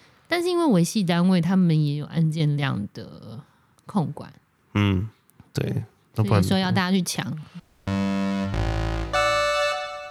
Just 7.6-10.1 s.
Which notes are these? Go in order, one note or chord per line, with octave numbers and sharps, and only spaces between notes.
G2
A1
D5 F#5 E6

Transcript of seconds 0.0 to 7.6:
但是因为维系单位他们也有案件量的控管，嗯，对，所以有时候要大家去抢，